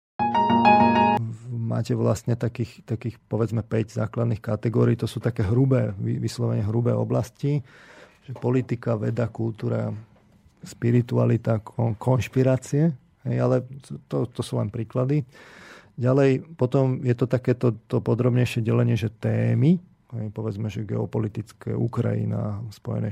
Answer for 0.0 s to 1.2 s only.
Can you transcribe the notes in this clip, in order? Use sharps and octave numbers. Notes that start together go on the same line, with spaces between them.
A#2 G#5
G#3 A#5
A#2 A#5
G#3 G#5
A#2 A#5
G#3 A#5